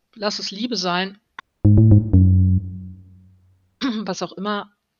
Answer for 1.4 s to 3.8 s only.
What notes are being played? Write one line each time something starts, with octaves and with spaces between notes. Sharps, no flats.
G#2
A2
G#2
F#2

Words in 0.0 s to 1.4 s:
Lass es Liebe sein,